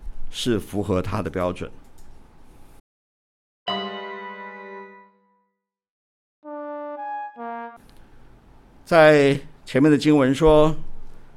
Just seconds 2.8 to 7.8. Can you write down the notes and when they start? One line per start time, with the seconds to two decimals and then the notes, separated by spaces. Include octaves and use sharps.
3.68 G3 G#3 B4 F5 B5 C6 D#6
6.45 D4
6.97 G#5
7.38 A#3